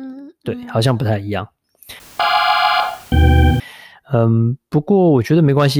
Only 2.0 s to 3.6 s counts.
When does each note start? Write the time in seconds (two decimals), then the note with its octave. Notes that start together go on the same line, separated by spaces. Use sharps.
2.19 F5 F#5 G#5 C6 D6 D#6
3.12 D#2 B2 G5